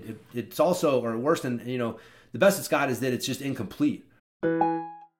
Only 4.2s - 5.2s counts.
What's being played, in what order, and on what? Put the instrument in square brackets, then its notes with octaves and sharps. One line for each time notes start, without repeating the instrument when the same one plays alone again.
[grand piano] E3 [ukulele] B4
[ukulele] G#5